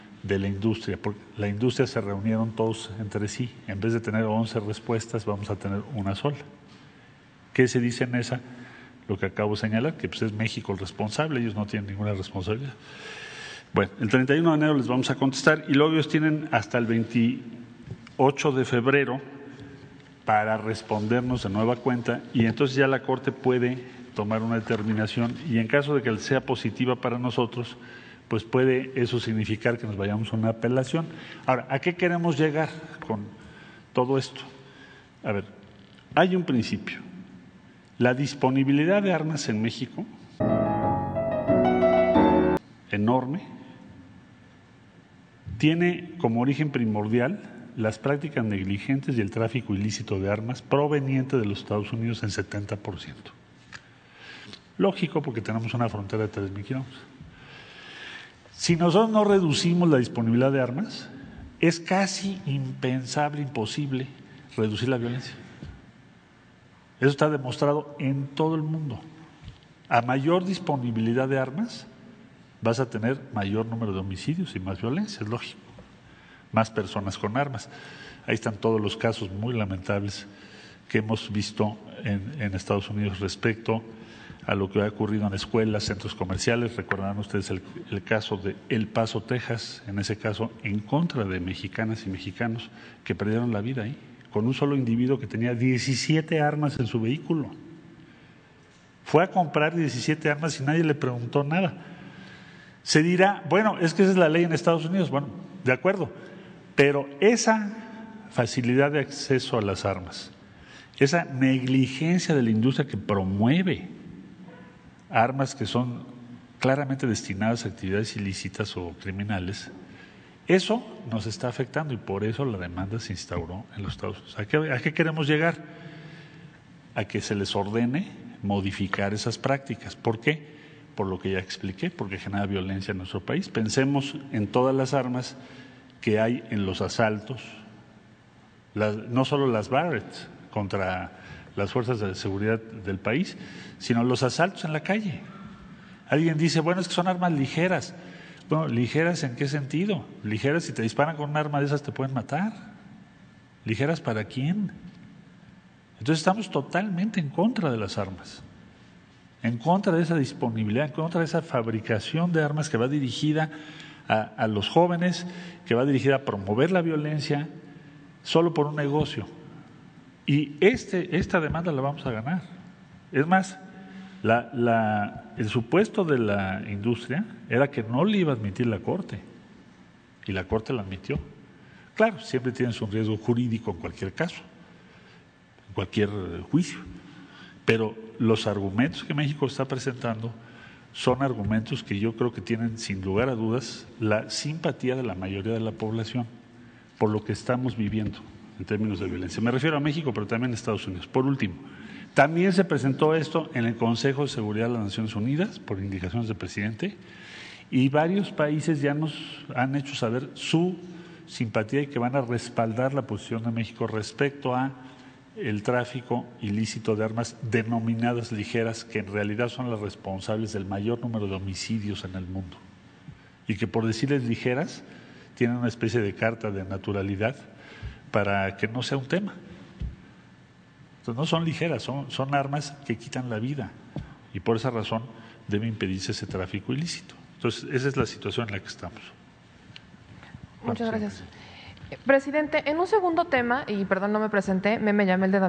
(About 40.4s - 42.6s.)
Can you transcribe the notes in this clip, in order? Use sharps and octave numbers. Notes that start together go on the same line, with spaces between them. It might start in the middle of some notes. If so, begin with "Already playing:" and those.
Already playing: B1 A2 E3 G#3 C#4 D#5
E5
G#5
F#1 F#2 C#3 G#5
E5
D#5
B1 B2 F#3 E5
F#5
E5
F#5
E5
D#2 D#3 F#3 C#4 A5